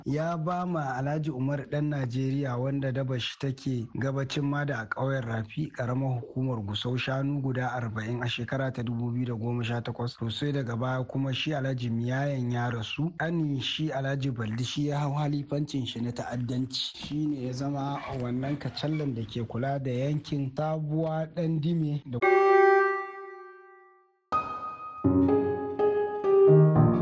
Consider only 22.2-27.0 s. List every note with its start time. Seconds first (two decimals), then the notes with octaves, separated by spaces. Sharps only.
22.22 F#4 G4
24.32 D#6
25.04 F#2
25.28 G#4
25.79 G#4
26.24 G4
26.47 D#3
26.75 A#1